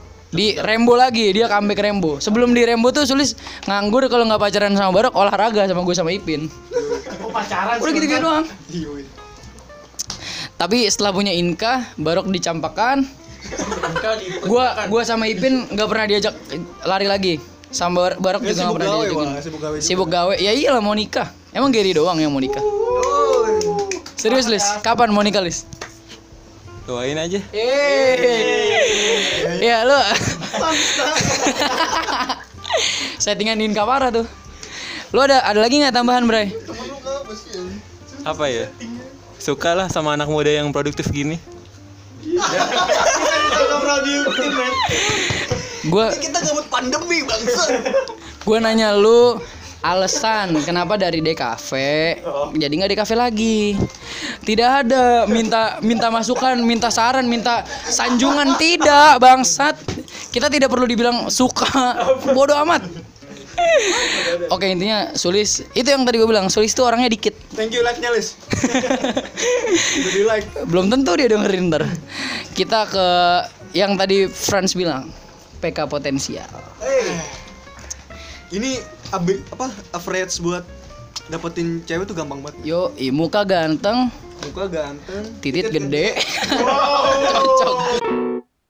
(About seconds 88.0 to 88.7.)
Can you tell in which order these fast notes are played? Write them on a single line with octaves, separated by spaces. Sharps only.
A#4 A4 F#4 B3